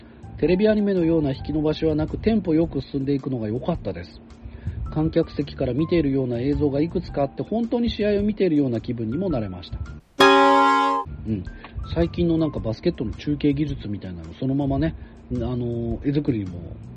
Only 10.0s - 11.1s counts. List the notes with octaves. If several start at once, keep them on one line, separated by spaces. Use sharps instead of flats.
C#4 G4 A#4 G#5 C6 D#6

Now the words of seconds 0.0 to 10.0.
テレビアニメのような引き伸ばしはなくテンポよく進んでいくのが良かったです。観客席から見ているような映像がいくつかあって本当に試合を見ているような気分にもなれました。